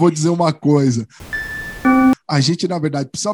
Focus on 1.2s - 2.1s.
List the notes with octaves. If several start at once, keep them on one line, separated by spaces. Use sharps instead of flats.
A6
C4